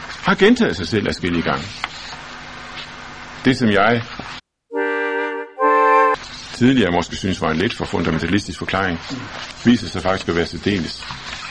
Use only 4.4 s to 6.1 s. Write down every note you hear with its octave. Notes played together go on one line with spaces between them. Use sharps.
D4 G4 A#4
D4 A4 C5 G5